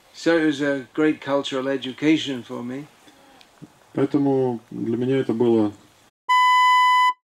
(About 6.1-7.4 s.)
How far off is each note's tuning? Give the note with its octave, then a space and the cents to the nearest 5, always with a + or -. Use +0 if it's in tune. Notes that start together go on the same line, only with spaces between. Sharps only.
B5 +25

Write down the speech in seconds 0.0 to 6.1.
So it was a great cultural education for me. Поэтому для меня это было